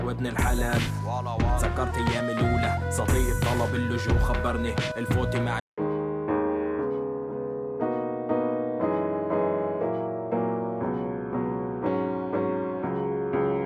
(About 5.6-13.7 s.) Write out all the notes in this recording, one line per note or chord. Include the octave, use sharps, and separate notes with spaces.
D#2 D#3 G#3
D#2 D#3 G#3
C#3 G#3 B3
C#3 G#3 B3
B2 A#3 D#4 F#4 B4
B2 A#3 D#4 F#4 B4
F#2 E3 G#3 D#4 G#4
F#2 E3 G#3 D#4 G#4
A#2 F#3 A#3 E4
A#2 F#3 A#3 E4
C#2 B2 F#3
C#2 B2 F#3
G#2 F#3 C#4
G#2 F#3 C#4
C#2 C#3 F#3
C#2 C#3 F#3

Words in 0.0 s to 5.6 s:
وابن الحلال. تذكرت ايامي الأولى صديق طلب اللجوء خبرني. الفوتي مع